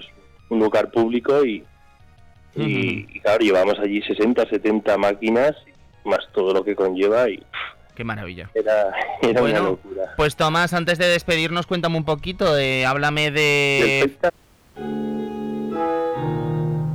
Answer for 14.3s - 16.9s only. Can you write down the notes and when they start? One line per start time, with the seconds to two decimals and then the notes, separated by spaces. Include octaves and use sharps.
14.76 D2 G#4 F#5
15.28 D2
15.71 E4 B4 G#5 D#6 E6
16.15 C2 A#2 D#3 D#4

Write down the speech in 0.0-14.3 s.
es un lugar público y, y, claro, llevamos allí 60, 70 máquinas más todo lo que conlleva y Qué maravilla. Era, era una locura. Pues Tomás, antes de despedirnos, cuéntame un poquito, de, háblame de,